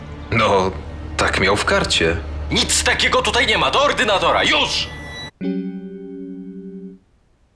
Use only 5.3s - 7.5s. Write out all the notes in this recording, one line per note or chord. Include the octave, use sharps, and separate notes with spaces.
F#3 G3 C#4 G4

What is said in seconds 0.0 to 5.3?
No, tak miał w karcie. Nic takiego tutaj nie ma, do ordynatora, już!